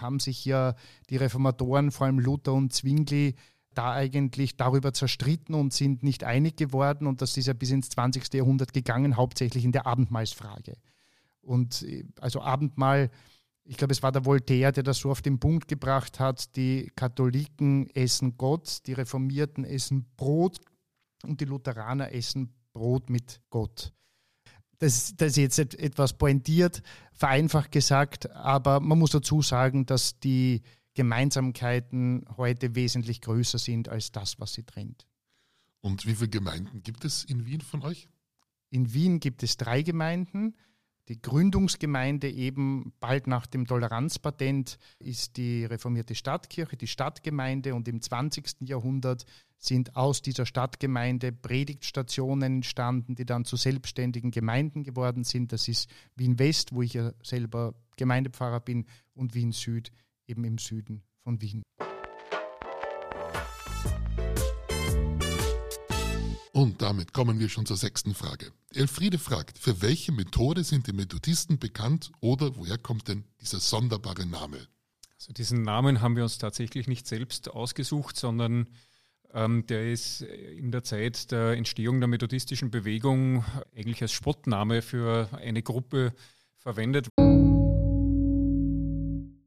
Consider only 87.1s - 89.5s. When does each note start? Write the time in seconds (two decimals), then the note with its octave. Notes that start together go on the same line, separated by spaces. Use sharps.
87.18 A1 G2 D#3 C#4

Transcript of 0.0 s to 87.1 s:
haben sich ja die Reformatoren, vor allem Luther und Zwingli, da eigentlich darüber zerstritten und sind nicht einig geworden. Und das ist ja bis ins 20. Jahrhundert gegangen, hauptsächlich in der Abendmahlsfrage. Und äh, also Abendmahl, ich glaube, es war der Voltaire, der das so auf den Punkt gebracht hat, die Katholiken essen Gott, die Reformierten essen Brot und die Lutheraner essen Brot mit Gott. Das, das ist jetzt etwas pointiert, vereinfacht gesagt, aber man muss dazu sagen, dass die Gemeinsamkeiten heute wesentlich größer sind als das, was sie trennt. Und wie viele Gemeinden gibt es in Wien von euch? In Wien gibt es drei Gemeinden. Die Gründungsgemeinde eben bald nach dem Toleranzpatent ist die reformierte Stadtkirche, die Stadtgemeinde und im 20. Jahrhundert sind aus dieser Stadtgemeinde Predigtstationen entstanden, die dann zu selbstständigen Gemeinden geworden sind. Das ist Wien West, wo ich ja selber Gemeindepfarrer bin, und Wien Süd, eben im Süden von Wien. Und damit kommen wir schon zur sechsten Frage. Elfriede fragt, für welche Methode sind die Methodisten bekannt oder woher kommt denn dieser sonderbare Name? Also diesen Namen haben wir uns tatsächlich nicht selbst ausgesucht, sondern ähm, der ist in der Zeit der Entstehung der methodistischen Bewegung eigentlich als Spottname für eine Gruppe verwendet